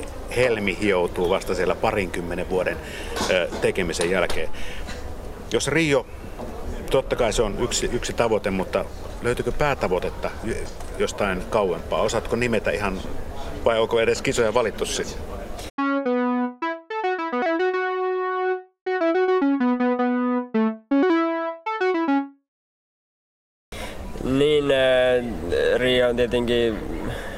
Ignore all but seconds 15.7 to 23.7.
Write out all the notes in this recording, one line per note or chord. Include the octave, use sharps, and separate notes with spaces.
C#4
B3
E4
A4
F#4
E4
B3
F#4
E4
F#4
F#4
F#4
E4
F#4
F#4
C#4
B3
B3
B3
A3
C#4
F#4
E4
A4
F#4
E4
C#4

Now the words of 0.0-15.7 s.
helmi hioutuu vasta siellä parinkymmenen vuoden tekemisen jälkeen. Jos Rio, totta kai se on yksi, yksi tavoite, mutta löytyykö päätavoitetta jostain kauempaa? Osaatko nimetä ihan, vai onko edes kisoja valittu sitten?